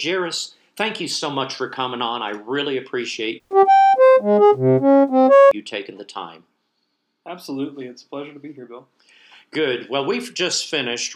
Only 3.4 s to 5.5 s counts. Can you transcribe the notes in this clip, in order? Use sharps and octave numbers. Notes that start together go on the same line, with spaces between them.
G4
G5
C5
G#3
G#4
C3
C#4
C4
C#5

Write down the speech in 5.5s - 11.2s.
you taking the time. Absolutely. It's a pleasure to be here, Bill. Good. Well, we've just finished